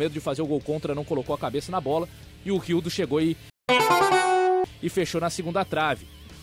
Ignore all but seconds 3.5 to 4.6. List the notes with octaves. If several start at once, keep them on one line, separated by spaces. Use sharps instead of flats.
B3
A4
F4
G4
F#4